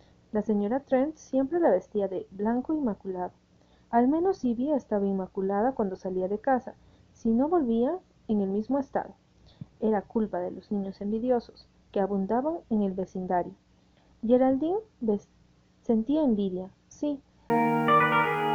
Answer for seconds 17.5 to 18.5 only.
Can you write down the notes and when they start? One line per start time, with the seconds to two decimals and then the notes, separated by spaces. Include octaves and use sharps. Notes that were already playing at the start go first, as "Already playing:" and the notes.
Already playing: D#3 A#3 A#4
17.88 D5
18.00 B4
18.12 A#4
18.24 G#4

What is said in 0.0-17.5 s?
La señora Trent siempre la vestía de blanco inmaculado. Al menos Ivy estaba inmaculada cuando salía de casa. Si no volvía, en el mismo estado. Era culpa de los niños envidiosos, que abundaban en el vecindario. Geraldine sentía envidia, sí,